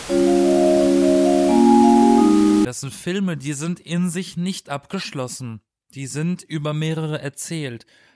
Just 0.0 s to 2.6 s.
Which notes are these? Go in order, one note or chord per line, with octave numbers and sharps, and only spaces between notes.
G3 C#4 F4 C#5
F5
D#5
F5
D#5
G3 C#4 F4 C#5
D#5
F5
A#3 C#4 F4 G#5
G#5
F5
G4
G#3 D#4